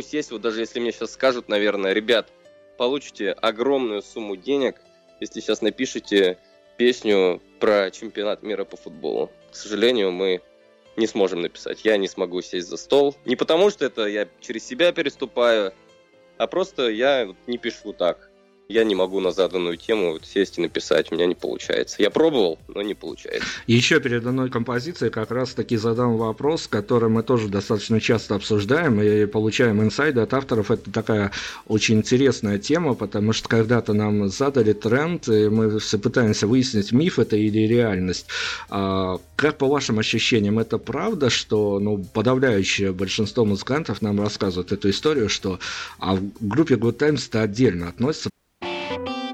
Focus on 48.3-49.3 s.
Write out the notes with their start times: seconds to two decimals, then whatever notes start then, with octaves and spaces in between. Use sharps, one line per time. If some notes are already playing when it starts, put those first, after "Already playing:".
48.62 F#2 D4 F4
48.90 F2 C4 B4
49.07 B3 C4 G4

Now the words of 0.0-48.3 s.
сесть, вот даже если мне сейчас скажут, наверное, ребят, получите огромную сумму денег, если сейчас напишите песню про чемпионат мира по футболу. К сожалению, мы не сможем написать. Я не смогу сесть за стол. Не потому, что это я через себя переступаю, а просто я не пишу так я не могу на заданную тему вот сесть и написать, у меня не получается. Я пробовал, но не получается. Еще перед одной композицией как раз таки задам вопрос, который мы тоже достаточно часто обсуждаем и получаем инсайды от авторов. Это такая очень интересная тема, потому что когда-то нам задали тренд, и мы все пытаемся выяснить, миф это или реальность. А, как по вашим ощущениям, это правда, что ну, подавляющее большинство музыкантов нам рассказывают эту историю, что а в группе Good Times это отдельно относится,